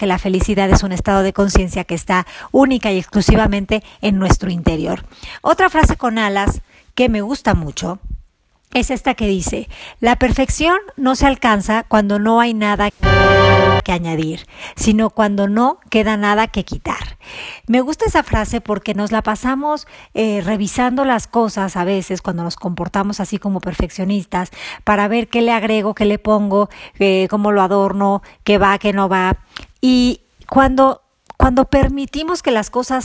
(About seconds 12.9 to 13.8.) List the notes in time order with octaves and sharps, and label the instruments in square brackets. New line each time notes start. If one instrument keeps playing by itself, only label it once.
[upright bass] G2 [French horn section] C3 F#3 F#4 [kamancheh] G4 D5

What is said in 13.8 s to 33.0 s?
que añadir, sino cuando no queda nada que quitar. Me gusta esa frase porque nos la pasamos eh, revisando las cosas a veces cuando nos comportamos así como perfeccionistas para ver qué le agrego, qué le pongo, eh, cómo lo adorno, qué va, qué no va. Y cuando, cuando permitimos que las cosas